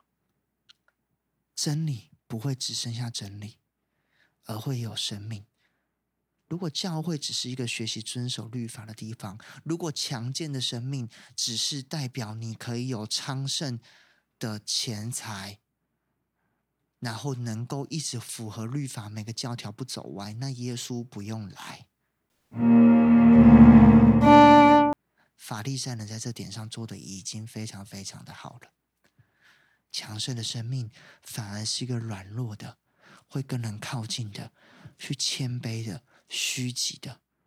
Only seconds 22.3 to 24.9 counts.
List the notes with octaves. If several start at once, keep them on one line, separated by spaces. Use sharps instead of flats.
D#2 A#2 A#3
D2
D4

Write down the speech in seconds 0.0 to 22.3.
真理不会只剩下真理。而会有生命。如果教会只是一个学习遵守律法的地方，如果强健的生命只是代表你可以有昌盛的钱财，然后能够一直符合律法，每个教条不走歪，那耶稣不用来。